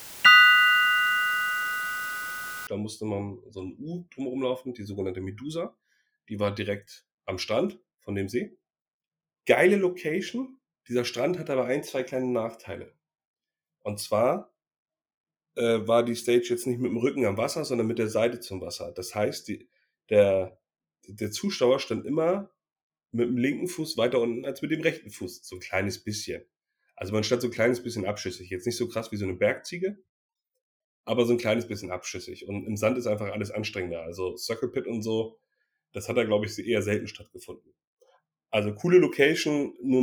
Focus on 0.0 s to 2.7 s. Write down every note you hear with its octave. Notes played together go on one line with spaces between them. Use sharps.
D#6 F#6 B6 F7